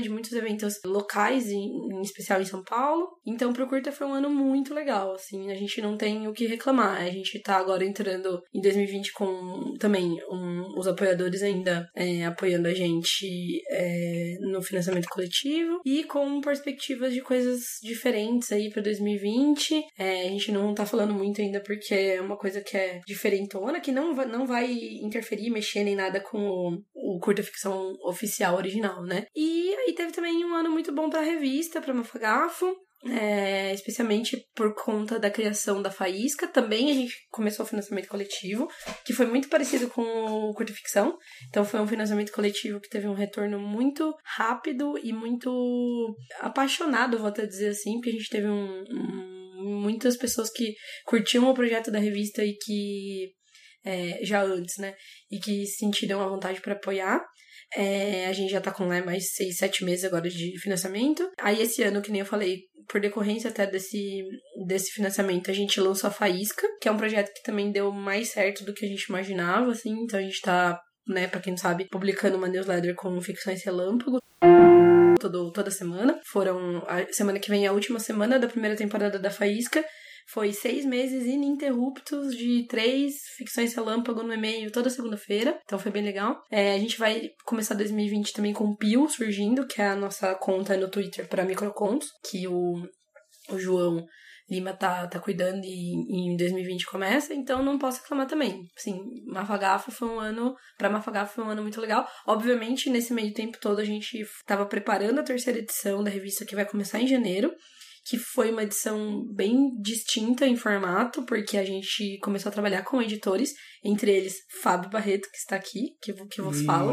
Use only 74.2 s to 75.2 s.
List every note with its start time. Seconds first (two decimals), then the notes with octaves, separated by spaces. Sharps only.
74.42 F3 F4 F5
74.58 A2
74.75 F3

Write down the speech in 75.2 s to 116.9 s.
todo, toda semana. Foram a semana que vem é a última semana da primeira temporada da Faísca. Foi seis meses ininterruptos de três ficções relâmpago no e-mail toda segunda-feira. Então foi bem legal. É, a gente vai começar 2020 também com o Pio surgindo, que é a nossa conta no Twitter para microcontos, que o, o João Lima tá, tá cuidando e, e em 2020 começa, então não posso reclamar também. Assim, Mafagafa foi um ano, pra Mafagafa foi um ano muito legal. Obviamente, nesse meio tempo todo a gente tava preparando a terceira edição da revista que vai começar em janeiro que foi uma edição bem distinta em formato, porque a gente começou a trabalhar com editores, entre eles Fábio Barreto, que está aqui, que, que vos hum, falo.